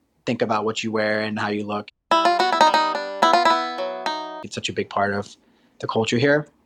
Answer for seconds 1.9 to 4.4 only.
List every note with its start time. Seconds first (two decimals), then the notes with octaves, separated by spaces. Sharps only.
2.11 G3 E4
2.25 F4
2.39 B3 F#4
2.52 E4
2.61 D#4
2.67 G3
2.74 D#4
2.95 D4
3.22 B3 E4
3.33 F4
3.45 B3 E4
3.78 F#3
4.06 D#4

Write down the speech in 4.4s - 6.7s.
It's such a big part of the culture here.